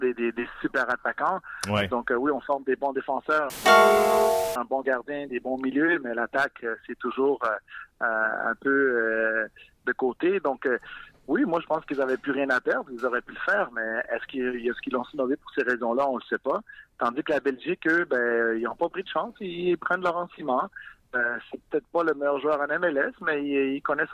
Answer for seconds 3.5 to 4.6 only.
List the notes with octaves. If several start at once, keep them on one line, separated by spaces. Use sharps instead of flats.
G#3 A3 F#4 A#4 E5 F5 A5 C#6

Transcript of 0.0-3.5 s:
des, des, super attaquants. Donc, oui, on forme des bons défenseurs,